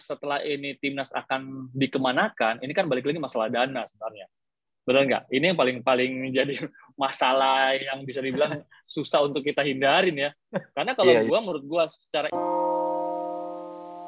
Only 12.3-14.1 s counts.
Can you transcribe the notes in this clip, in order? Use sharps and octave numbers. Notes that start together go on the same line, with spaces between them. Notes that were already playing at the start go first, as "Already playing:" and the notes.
F3 D#4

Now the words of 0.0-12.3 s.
setelah ini timnas akan dikemanakan, ini kan balik lagi masalah dana sebenarnya. Benar nggak? Ini yang paling paling menjadi masalah yang bisa dibilang susah untuk kita hindarin ya. Karena kalau yeah, iya. gue, menurut gue secara